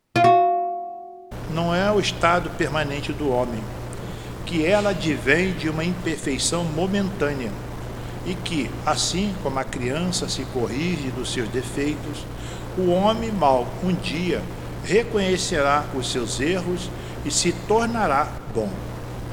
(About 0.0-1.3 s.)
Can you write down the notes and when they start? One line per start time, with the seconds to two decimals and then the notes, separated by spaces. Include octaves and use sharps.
0.16 F4
0.24 F#4